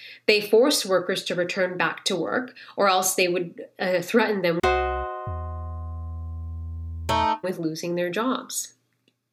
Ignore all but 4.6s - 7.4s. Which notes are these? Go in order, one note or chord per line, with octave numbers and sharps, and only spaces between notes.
C2 F#4 C5 D#5
E2
A3 D#4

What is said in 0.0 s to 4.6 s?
They force workers to return back to work, or else they would uh, threaten them